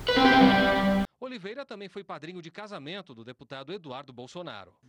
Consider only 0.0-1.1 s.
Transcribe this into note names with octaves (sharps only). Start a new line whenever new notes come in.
B4
C4
G4
C4
G3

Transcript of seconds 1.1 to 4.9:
Oliveira também foi padrinho de casamento do deputado Eduardo Bolsonaro.